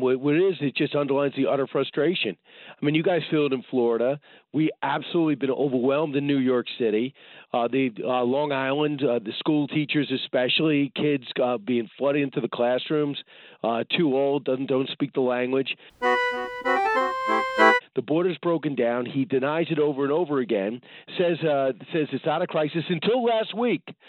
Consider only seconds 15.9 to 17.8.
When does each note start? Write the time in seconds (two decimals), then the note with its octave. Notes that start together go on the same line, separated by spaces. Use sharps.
16.02 B3 F#4 B4 B5
16.33 B3 F#4
16.64 C4 F#4 B4 B5
16.75 G4 G5
16.85 A4 A5
16.96 C4 F#4 C5 C6
17.28 A3 E4 G4
17.58 A3 E4 G4 B4 B5